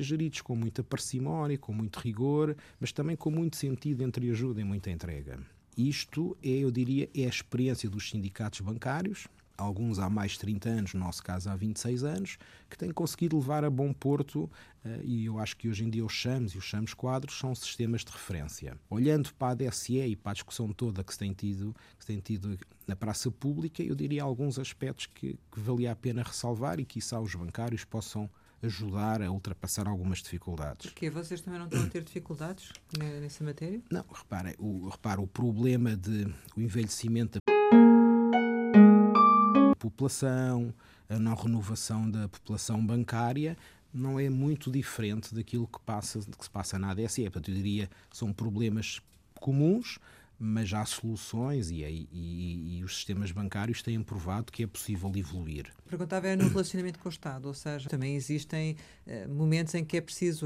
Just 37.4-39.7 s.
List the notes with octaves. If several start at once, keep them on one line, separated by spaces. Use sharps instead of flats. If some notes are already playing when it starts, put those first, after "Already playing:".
G#4
A#3
F#5
G#3
D6
C#4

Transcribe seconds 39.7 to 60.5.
população, a não renovação da população bancária, não é muito diferente daquilo que, passa, que se passa na ADSE. Portanto, eu diria são problemas comuns, mas há soluções e, e, e, os sistemas bancários têm provado que é possível evoluir. Perguntava é no relacionamento com o Estado, ou seja, também existem uh, momentos em que é preciso